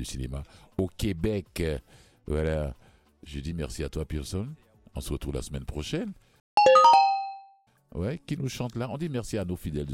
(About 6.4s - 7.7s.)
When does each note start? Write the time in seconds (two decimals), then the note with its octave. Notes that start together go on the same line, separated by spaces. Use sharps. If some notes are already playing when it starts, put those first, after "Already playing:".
6.57 G#5
6.66 C5
6.75 D#6
6.84 A#5
6.93 G5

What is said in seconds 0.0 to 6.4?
cinéma au Québec. Voilà, je dis merci à toi, Pearson. On se retrouve la semaine prochaine.